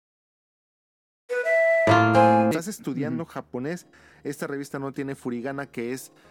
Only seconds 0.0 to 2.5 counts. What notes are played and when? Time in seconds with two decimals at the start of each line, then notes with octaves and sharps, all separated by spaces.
1.30 B4
1.45 E5
1.87 A2 A#3 F4
2.15 C4 G#5